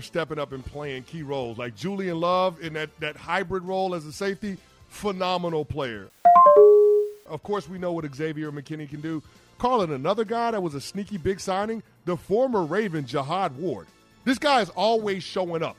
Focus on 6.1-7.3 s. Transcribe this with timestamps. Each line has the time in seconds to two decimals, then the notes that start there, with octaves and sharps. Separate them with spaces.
6.25 F5
6.36 C6
6.46 D5
6.56 G#4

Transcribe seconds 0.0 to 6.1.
stepping up and playing key roles, like Julian Love in that that hybrid role as a safety. Phenomenal player.